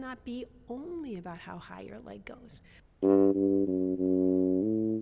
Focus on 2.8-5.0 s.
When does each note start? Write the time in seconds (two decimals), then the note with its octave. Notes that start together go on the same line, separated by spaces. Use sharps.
3.03 G2
3.34 G2
3.67 F#2
3.98 F#2
4.62 A2